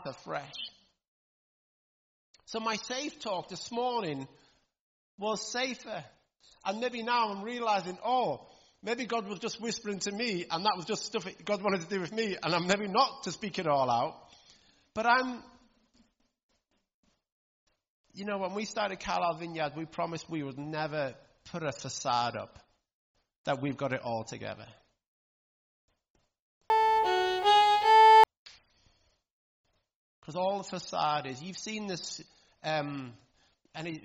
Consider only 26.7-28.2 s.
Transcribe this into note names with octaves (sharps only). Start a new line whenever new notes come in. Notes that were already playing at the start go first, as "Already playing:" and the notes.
Already playing: A4
F#4
G#4
A4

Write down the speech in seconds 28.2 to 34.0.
Because all the facade is, you've seen this, um, and it